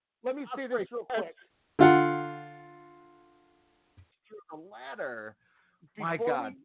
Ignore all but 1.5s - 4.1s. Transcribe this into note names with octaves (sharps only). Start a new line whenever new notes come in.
D3 F4 F#5